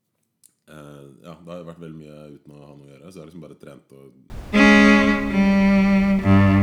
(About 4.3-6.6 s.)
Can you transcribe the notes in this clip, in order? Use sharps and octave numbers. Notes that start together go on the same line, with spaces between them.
G#3 C#4
G3
G2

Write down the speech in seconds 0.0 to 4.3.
uh, ja, det har vært veldig mye uten å ha noe å gjøre. Så jeg har liksom bare trent og